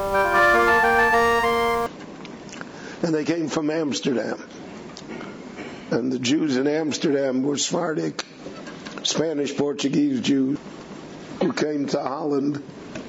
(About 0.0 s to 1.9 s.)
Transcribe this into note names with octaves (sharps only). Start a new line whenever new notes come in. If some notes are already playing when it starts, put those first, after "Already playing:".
Already playing: G3
G5
F4
D5
A#3 F5
A5
A#3 G5
A5
A#3 A#5
A#3 C6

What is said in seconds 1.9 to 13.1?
and they came from Amsterdam. And the Jews in Amsterdam were Sephardic, Spanish Portuguese Jews who came to Holland